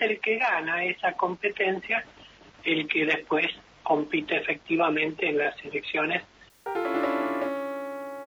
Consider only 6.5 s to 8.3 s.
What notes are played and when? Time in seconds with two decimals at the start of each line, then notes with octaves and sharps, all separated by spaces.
6.66 G4 A#4
6.75 F4 A4
6.85 C#4 E4
6.94 D4 F4
7.03 C#4 E4
7.22 D4
7.41 C#4